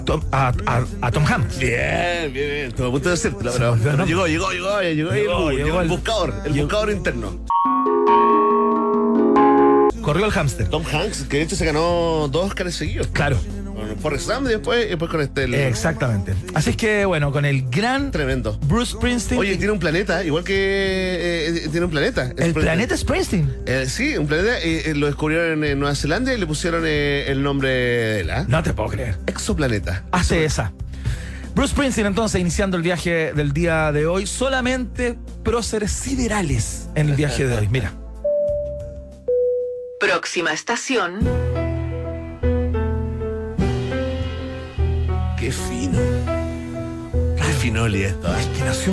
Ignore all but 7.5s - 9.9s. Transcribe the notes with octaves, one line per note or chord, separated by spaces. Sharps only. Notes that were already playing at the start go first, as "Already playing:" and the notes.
Already playing: A#5 C#6
C4
F4 G#4
A#3 A#5 C#6
D#4 G#4
A#3
D#4 G#4
A#3
C#4 F4 G#4
C#4 G#5 C6
F4 G#4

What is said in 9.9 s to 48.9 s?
Corrió el hámster. Tom Hanks, que de hecho se ganó dos Oscars seguidos. Claro. Con Forrest Gump y después, y después con este. el- Exactamente. Así es que, bueno, con el gran Tremendo. Bruce Springsteen. Oye, tiene un planeta, igual que. eh, tiene un planeta. el planeta Springsteen. Eh, sí, un planeta. eh, eh, lo descubrieron en Nueva Zelanda y le pusieron eh, el nombre de él. ¿ah? No te puedo creer. Exoplaneta. Hace esa. Bruce Springsteen entonces iniciando el viaje del día de hoy, solamente próceres siderales en el viaje de hoy. Mira. Próxima estación, Qué fino. Qué finoli esto. ¿ah? Es que nació